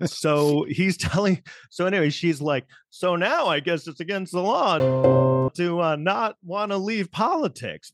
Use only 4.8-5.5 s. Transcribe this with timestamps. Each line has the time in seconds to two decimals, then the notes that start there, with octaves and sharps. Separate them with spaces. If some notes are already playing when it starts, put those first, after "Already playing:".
Already playing: C3 C5
5.04 C3 C5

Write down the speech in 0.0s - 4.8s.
So he's telling so anyway she's like so now i guess it's against the law